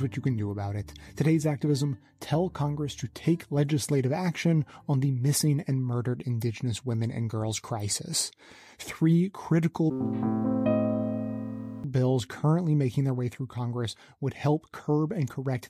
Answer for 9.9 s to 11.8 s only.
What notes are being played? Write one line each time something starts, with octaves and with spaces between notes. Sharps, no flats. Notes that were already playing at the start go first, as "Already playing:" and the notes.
Already playing: C3
A2
A2
C4
A2 D#5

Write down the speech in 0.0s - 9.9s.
what you can do about it. Today's activism, tell Congress to take legislative action on the missing and murdered Indigenous women and girls crisis. Three critical